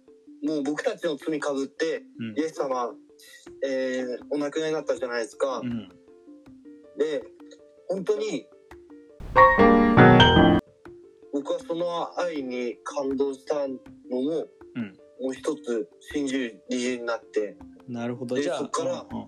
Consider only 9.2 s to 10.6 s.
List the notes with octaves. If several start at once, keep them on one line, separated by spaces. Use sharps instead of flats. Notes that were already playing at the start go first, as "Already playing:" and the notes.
C5 A#5 C#6 A#6
G3 G#3 A#3 D4
B2 D#3 F#3 G#3 D#4
E1 A#5 G6 F#7 G7
F2 A2 D3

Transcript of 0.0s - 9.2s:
もう僕たちの罪かぶって、うん。イエス様、えーお亡くなりになったじゃないですか。うん。で、本当に、